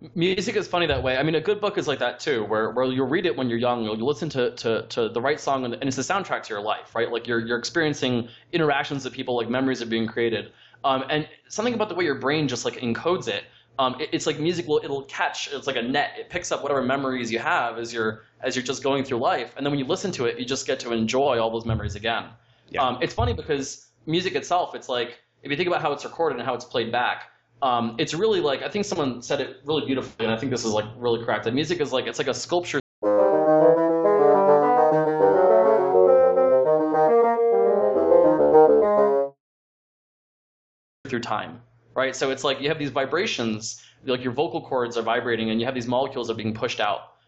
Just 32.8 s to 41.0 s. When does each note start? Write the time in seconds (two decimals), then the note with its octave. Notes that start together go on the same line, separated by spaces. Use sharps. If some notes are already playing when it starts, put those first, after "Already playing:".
33.03 G#2
33.17 G3
33.31 D#3
33.46 D#3
33.60 E3
33.75 E3
33.89 E3
34.04 G#3
34.18 D3
34.33 G3
34.47 D3
34.62 B3
34.76 D#3
34.91 D#3
35.05 D#3
35.20 G2
35.34 F#3
35.49 A3
35.63 C#3
35.78 F#3
35.92 F#2
36.07 C4
36.21 F#2
36.35 C4
36.50 C3
36.64 D#3
36.79 D#3
36.93 D#3
37.08 A#3
37.22 A#3
37.37 A#3
37.51 G3
37.66 G#3
37.80 C3
37.95 E2
38.09 F3
38.24 D#3
38.38 D2
38.52 D#3
38.67 D2
38.81 G#3
38.96 C#3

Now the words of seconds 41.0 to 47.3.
through time, right? So it's like you have these vibrations, like your vocal cords are vibrating, and you have these molecules that are being pushed out